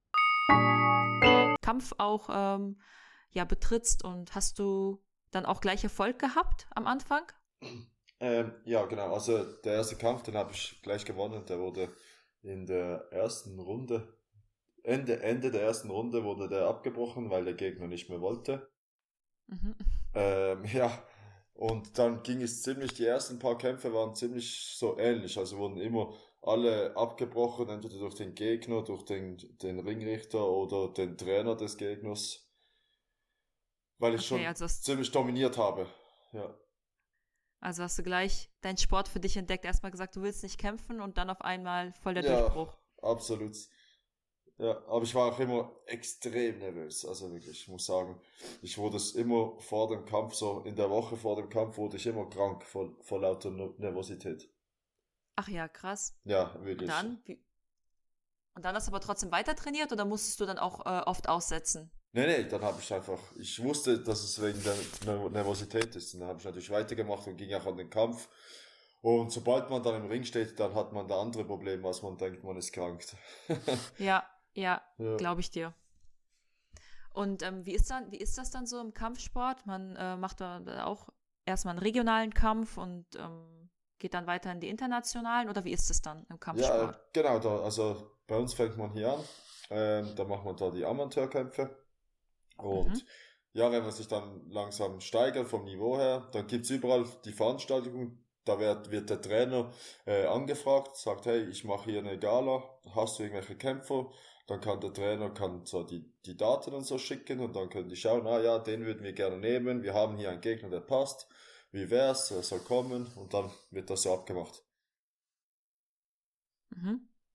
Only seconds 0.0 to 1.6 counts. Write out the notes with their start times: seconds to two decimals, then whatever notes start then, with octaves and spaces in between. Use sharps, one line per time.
0.14 D#6 C#7
0.49 A#2 G3 D4 G#5 C#6 B6
1.22 B3 D4 A4 C#5 C7 E7 F#7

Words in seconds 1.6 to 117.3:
Kampf auch ähm, ja betrittst und hast du dann auch gleich Erfolg gehabt am Anfang? Ähm, ja, genau. Also der erste Kampf, den habe ich gleich gewonnen. Der wurde in der ersten Runde Ende, Ende der ersten Runde wurde der abgebrochen, weil der Gegner nicht mehr wollte. Mhm. Ähm, ja, und dann ging es ziemlich, die ersten paar Kämpfe waren ziemlich so ähnlich, also wurden immer alle abgebrochen, entweder durch den Gegner, durch den, den Ringrichter oder den Trainer des Gegners. Weil ich okay, schon also ziemlich dominiert habe, ja. Also hast du gleich deinen Sport für dich entdeckt, erstmal gesagt, du willst nicht kämpfen und dann auf einmal voll der ja, Durchbruch. Absolut. Ja, aber ich war auch immer extrem nervös. Also wirklich, ich muss sagen, ich wurde es immer vor dem Kampf, so in der Woche vor dem Kampf wurde ich immer krank vor, vor lauter Nervosität. Ach ja, krass. Ja, wirklich. Und dann, und dann hast du aber trotzdem weiter trainiert oder musstest du dann auch äh, oft aussetzen? Nee, nee, dann habe ich einfach, ich wusste, dass es wegen der Nervosität ist. Und dann habe ich natürlich weitergemacht und ging auch an den Kampf. Und sobald man dann im Ring steht, dann hat man da andere Probleme, als man denkt, man ist krank. ja, ja, ja. glaube ich dir. Und ähm, wie, ist dann, wie ist das dann so im Kampfsport? Man äh, macht da auch erstmal einen regionalen Kampf und ähm, geht dann weiter in die internationalen oder wie ist es dann im Kampfsport? Ja, genau, da, also bei uns fängt man hier an, ähm, da macht man da die Amateurkämpfe und mhm. ja, wenn man sich dann langsam steigert vom Niveau her, dann gibt's überall die Veranstaltungen, da wird, wird der Trainer äh, angefragt, sagt, hey, ich mache hier eine Gala, hast du irgendwelche Kämpfer? Dann kann der Trainer kann so die, die Daten und so schicken und dann können die schauen, ah ja, den würden wir gerne nehmen, wir haben hier einen Gegner, der passt wie wär's, er soll kommen und dann wird das so abgemacht. Mhm.